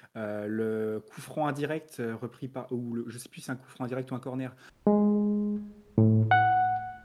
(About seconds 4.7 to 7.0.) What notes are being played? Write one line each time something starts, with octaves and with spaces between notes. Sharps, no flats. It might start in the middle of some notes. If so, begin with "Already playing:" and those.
G#3
A2
F#5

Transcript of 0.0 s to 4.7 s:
le coup franc indirect repris par. ou je sais plus si c'est un coup franc indirect ou un corner,